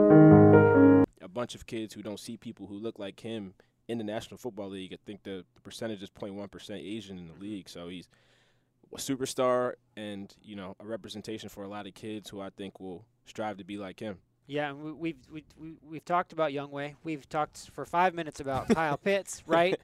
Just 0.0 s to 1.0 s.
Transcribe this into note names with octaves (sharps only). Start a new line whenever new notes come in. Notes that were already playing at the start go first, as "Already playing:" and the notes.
Already playing: G#3 D#4
D#3
G#2
A#4
C#4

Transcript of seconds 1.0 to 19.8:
a bunch of kids who don't see people who look like him in the National Football League. I think the, the percentage is 0.1 percent Asian in the mm-hmm. league, so he's a superstar and you know a representation for a lot of kids who I think will strive to be like him. Yeah, and we, we've we, we, we've talked about Younghoe. We've talked for five minutes about Kyle Pitts, right?